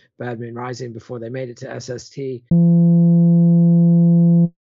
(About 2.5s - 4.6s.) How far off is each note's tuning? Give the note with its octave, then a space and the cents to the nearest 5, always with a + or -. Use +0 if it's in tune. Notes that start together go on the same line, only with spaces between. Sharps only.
F3 -45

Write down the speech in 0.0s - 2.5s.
Bad Moon Rising, before they made it to SST.